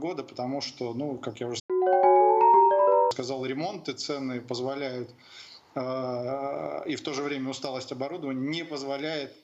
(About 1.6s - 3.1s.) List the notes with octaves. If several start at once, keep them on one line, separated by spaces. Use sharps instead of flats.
F#4
C#5 F#5
G5
F#4 G#5
A4 G#5
A5
F#4 A#5
G4 A#5
D5
B5
B4 A#5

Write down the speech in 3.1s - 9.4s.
сказал, ремонты, цены позволяют э, и в то же время усталость оборудования не позволяет